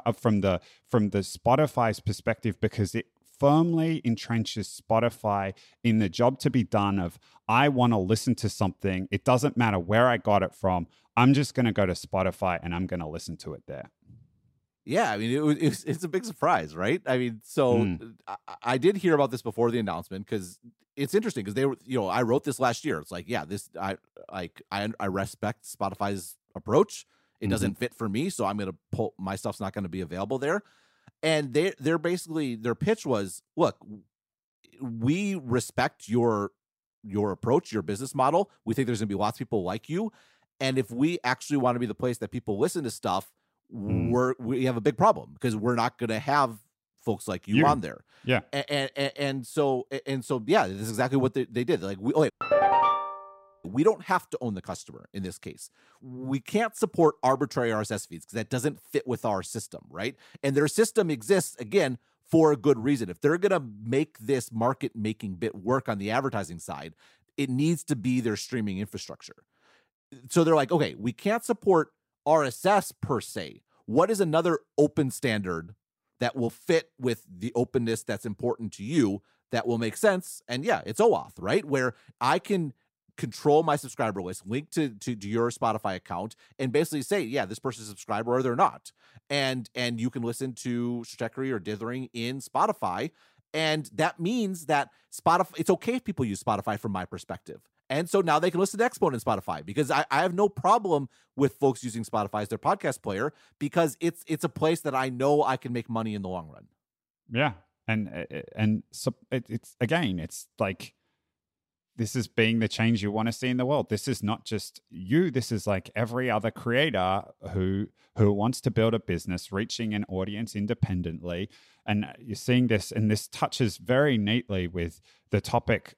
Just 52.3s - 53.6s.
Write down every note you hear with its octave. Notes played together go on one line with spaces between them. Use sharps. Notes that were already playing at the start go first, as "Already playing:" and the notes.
E6
D5
G5
A#5
D6